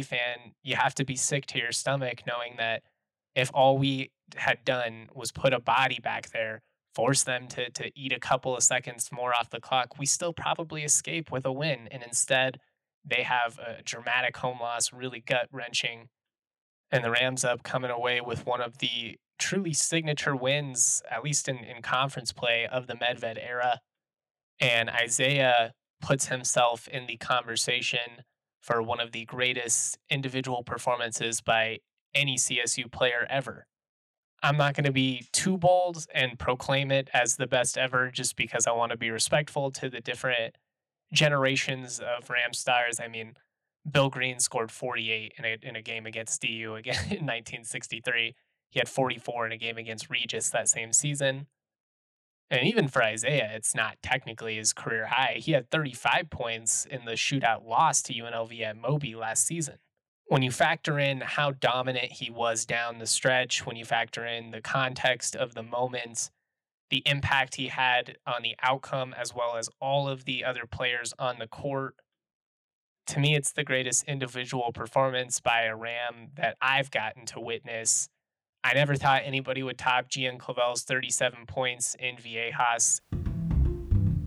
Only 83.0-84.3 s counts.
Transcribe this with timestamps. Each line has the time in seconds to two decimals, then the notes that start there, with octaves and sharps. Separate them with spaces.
83.12 F2
83.26 G#2 E3
83.51 C2 G2
83.65 F4
83.91 G2 E3
84.06 E1 A#2